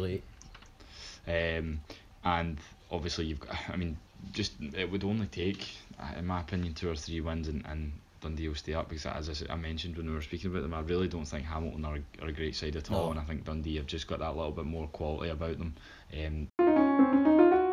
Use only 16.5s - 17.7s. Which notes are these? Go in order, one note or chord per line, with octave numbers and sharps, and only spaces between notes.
F4
D#4
C#4
C4
C#4
D#4
F4
F#4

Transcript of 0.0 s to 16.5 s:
late. Um, and obviously you've got. I mean, just it would only take, in my opinion, two or three wins, and, and Dundee will stay up because, as I, I, mentioned when we were speaking about them, I really don't think Hamilton are, are a great side at all, no. and I think Dundee have just got that little bit more quality about them um,